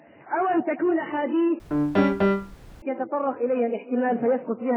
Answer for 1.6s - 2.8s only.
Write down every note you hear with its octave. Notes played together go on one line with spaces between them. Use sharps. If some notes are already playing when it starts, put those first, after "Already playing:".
D3
G3 C#4 G4
G3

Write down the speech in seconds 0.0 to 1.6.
أو أن تكون أحاديث